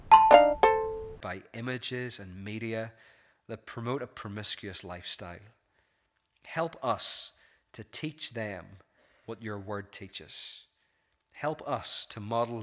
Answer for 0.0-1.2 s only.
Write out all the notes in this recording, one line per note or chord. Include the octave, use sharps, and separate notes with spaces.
A5 C6
D4 D#4 F5
A4 C5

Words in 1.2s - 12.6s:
by images and media that promote a promiscuous lifestyle. Help us to teach them what your word teaches. Help us to model